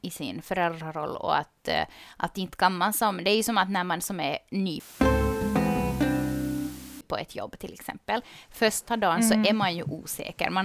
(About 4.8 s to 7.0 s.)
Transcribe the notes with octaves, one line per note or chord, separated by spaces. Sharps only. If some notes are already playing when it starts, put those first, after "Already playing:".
C#2 G#2 C4 A4 C5
G#3
E2 B3 C4
C2 F4
C4 D4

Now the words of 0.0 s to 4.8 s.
i sin föräldraroll och att, eh, att inte kan man som... Det är ju som att när man som är ny